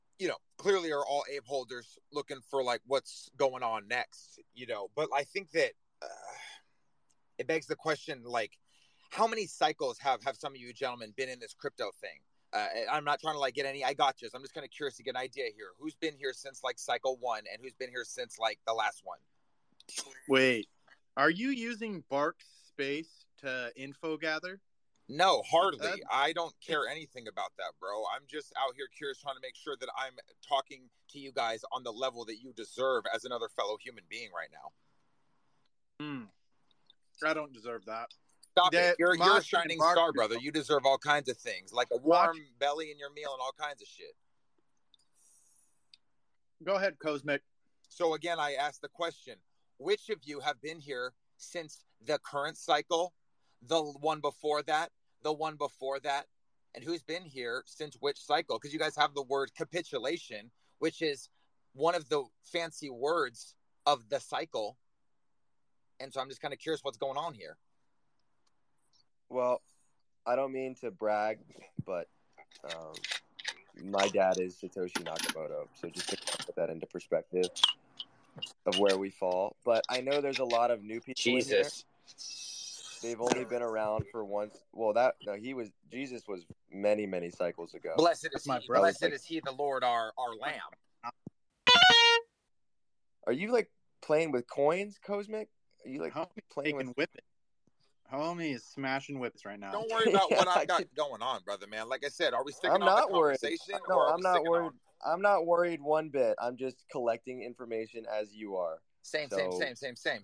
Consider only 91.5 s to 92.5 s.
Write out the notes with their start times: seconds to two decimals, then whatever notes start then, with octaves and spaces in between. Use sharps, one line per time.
91.68 B4
91.76 F5
91.83 F#5
91.90 A#4